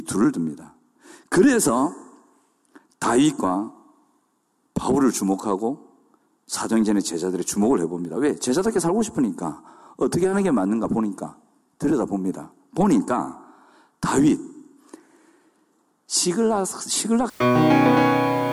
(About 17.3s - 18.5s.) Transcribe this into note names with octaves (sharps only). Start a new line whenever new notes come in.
B2
D#3
C#4
B3
C#4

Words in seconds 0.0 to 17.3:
둘을 듭니다. 그래서 다윗과 바울을 주목하고 사도행전의 제자들의 주목을 해봅니다. 왜? 제자답게 살고 싶으니까 어떻게 하는 게 맞는가 보니까 들여다봅니다. 보니까 다윗 시글락 시글락